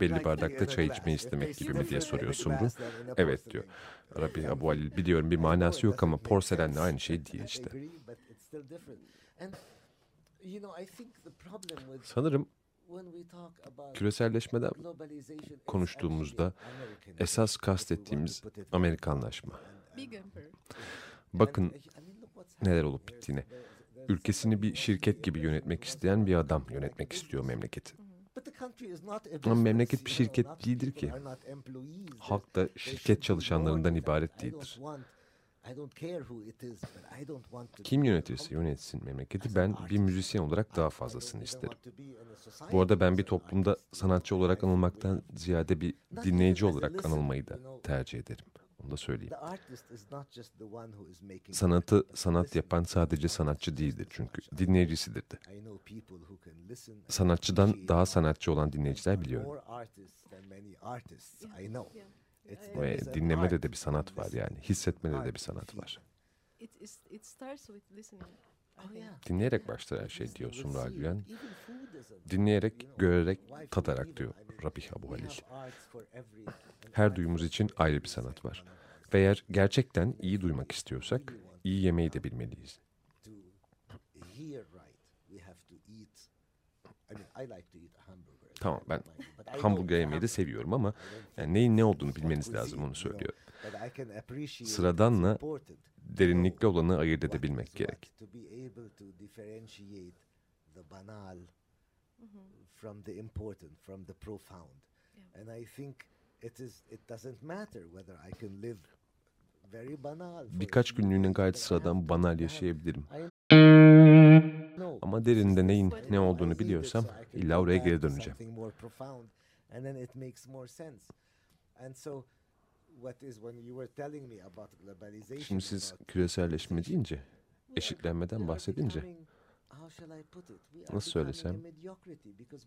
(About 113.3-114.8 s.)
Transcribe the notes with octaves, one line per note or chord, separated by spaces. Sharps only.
D#3